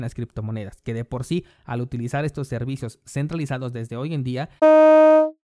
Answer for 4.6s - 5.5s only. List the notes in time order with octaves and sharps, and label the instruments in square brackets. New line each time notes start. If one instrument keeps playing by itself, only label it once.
[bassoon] D#4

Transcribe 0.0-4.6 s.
las criptomonedas, que de por sí al utilizar estos servicios centralizados desde hoy en día